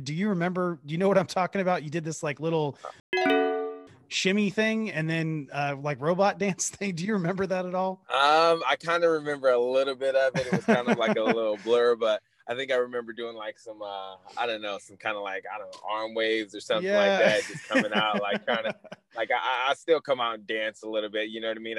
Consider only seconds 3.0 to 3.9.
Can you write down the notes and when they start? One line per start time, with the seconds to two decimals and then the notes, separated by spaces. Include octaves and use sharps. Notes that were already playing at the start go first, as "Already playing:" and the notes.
3.13 F#4
3.17 F#5
3.21 E5
3.26 C#4
3.30 A4